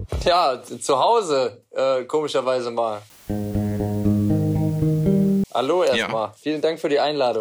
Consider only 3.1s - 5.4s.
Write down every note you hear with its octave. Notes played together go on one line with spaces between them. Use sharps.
G#2
G#2
G#2
G#2
D#3
D#3
D#3
G3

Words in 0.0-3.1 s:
Ja, zu Hause, äh, komischerweise mal.